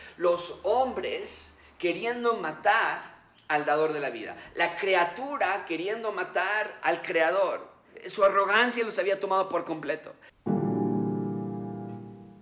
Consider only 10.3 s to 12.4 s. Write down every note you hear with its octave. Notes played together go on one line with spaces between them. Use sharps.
A#2 D3 E3 F#3 G3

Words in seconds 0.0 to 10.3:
Los hombres queriendo matar al dador de la vida, la criatura queriendo matar al creador su arrogancia los había tomado por completo.